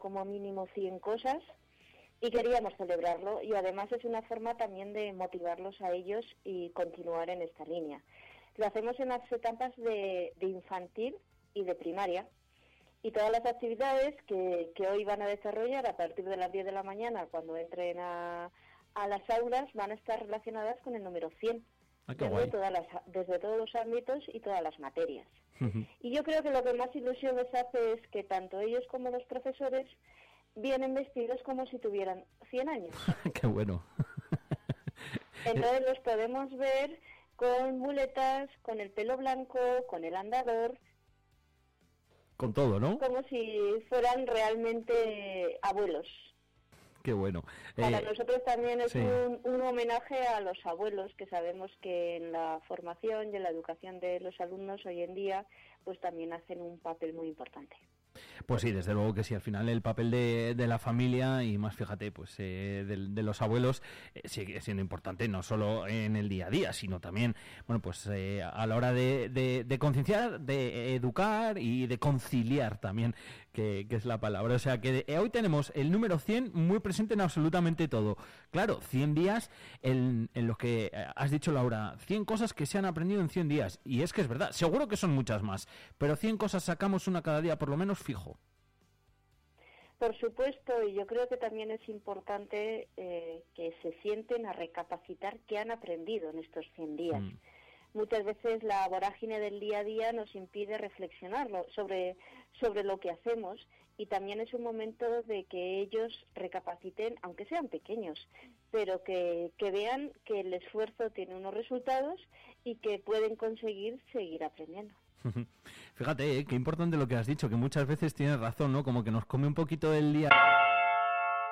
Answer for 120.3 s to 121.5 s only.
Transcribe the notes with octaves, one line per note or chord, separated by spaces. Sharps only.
A4 C#5 F5